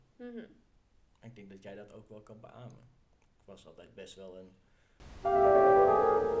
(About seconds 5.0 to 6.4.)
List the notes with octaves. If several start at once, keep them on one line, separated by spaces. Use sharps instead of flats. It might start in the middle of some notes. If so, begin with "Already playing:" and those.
G4 F5
E5
D5
C#5
C5
B4
G#4 A4
A#4
A#4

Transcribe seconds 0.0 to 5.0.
En ik denk dat jij dat ook wel kan beamen. Ik was altijd best wel een